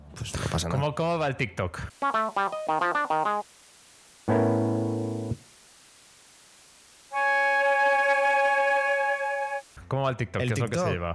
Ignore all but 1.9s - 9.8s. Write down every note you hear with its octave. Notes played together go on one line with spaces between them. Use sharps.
C#4
A3
G3
D#5
D#3
F3
D4
D#3
G#3
A2 B3 C#4 E4 A#4
C#5 G#5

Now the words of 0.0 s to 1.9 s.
pues no pasa nada. ¿Cómo, ¿Cómo va el TikTok?